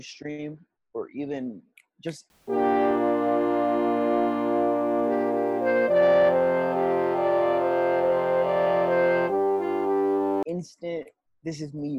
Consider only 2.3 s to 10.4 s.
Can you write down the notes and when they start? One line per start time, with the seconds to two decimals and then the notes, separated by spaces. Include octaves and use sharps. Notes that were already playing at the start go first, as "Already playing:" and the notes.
2.49 A#2 A#3 D4 G4
2.90 F4
5.04 G4
5.31 G4
5.60 C5
5.88 F2 C3 F3 D5
6.31 C5
6.74 G4
7.16 D5
7.59 C5
8.01 C5
8.44 D5
8.86 C5
9.29 G2 G3 D4 G4
9.57 F4
9.85 G4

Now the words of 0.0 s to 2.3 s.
stream or even just